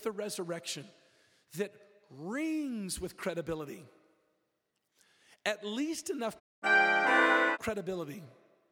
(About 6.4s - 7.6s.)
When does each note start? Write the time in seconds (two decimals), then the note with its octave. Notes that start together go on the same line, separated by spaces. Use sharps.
6.64 F3 G#3 D4 G5
7.05 A3 C4 D4 E4 B4